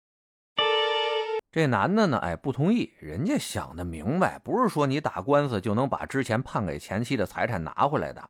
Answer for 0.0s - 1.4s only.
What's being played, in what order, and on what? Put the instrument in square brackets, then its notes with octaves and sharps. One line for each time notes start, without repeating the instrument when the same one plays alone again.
[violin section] A4 A#4 [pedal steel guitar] D5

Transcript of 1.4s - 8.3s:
这男的呢，哎，不同意。人家想的明白，不是说你打官司就能把之前判给前妻的财产拿回来的。